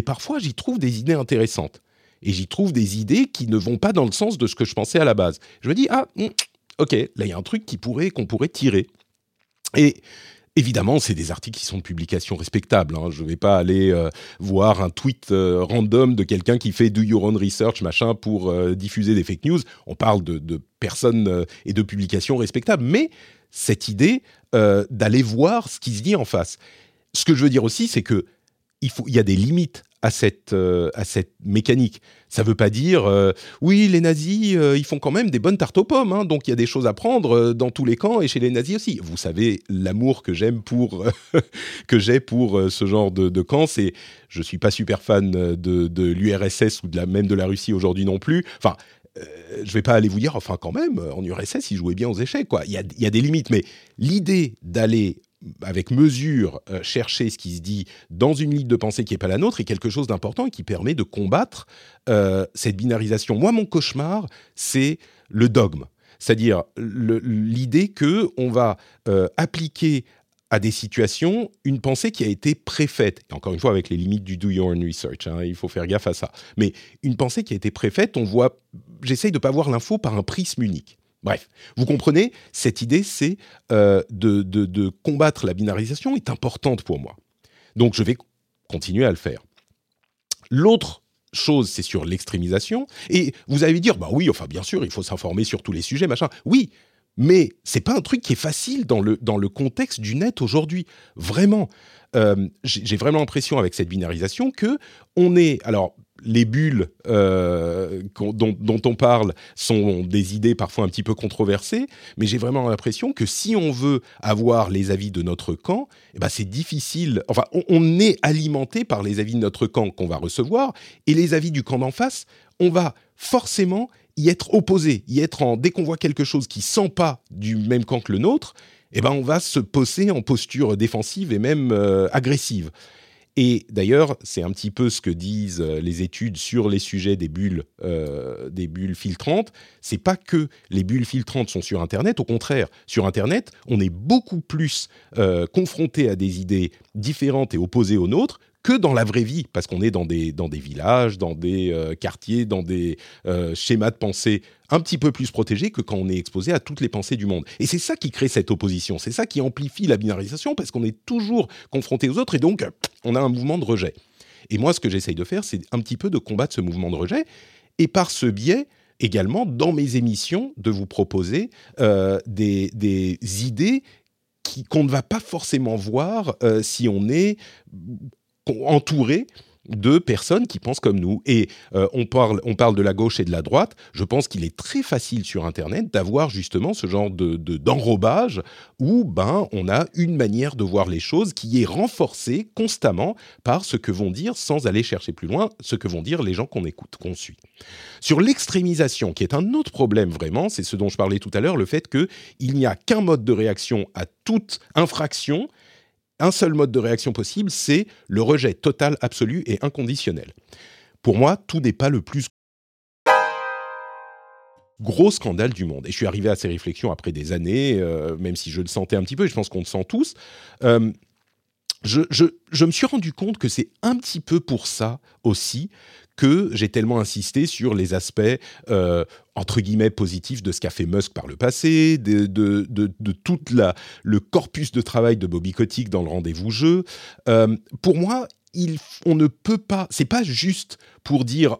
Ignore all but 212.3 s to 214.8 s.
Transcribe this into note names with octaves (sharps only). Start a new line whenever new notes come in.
A#4 C5 D#5 G5 G#5 B5